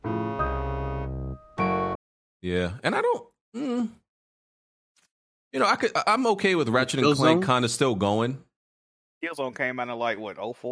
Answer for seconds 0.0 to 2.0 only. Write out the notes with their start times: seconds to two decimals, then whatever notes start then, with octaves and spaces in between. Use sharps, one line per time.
0.04 A2 C#3 F3
0.39 C2 D#5 D#6 G6
1.58 F#1 A3 F#4 D7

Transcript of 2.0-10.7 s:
Yeah, and I don't. Mm, you know, I could. I- I'm okay with Ratchet and Killzone? Clank kind of still going. Killzone came out in like what 04